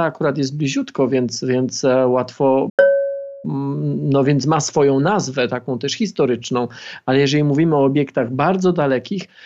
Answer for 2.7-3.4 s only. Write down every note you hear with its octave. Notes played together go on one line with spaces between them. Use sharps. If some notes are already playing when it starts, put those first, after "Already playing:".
C#5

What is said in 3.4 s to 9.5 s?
mm, no więc ma swoją nazwę, taką też historyczną, ale jeżeli mówimy o obiektach bardzo dalekich,